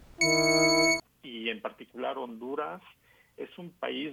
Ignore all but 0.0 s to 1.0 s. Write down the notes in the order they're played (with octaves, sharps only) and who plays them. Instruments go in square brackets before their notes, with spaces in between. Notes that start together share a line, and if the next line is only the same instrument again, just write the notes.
[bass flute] D#3 [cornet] E4 [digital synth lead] C#7